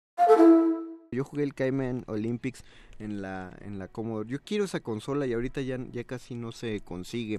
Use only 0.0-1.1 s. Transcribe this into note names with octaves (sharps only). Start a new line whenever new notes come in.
F5
A4
E4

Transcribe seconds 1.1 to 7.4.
Yo jugué el Cayman Olympics en la, en la Commodore. Yo quiero esa consola y ahorita ya, ya casi no se consigue.